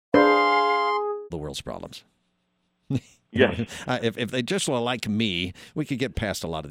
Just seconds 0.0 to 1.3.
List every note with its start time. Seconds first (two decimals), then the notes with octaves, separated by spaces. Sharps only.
0.14 D4 G#4 B4 C5 F5 C6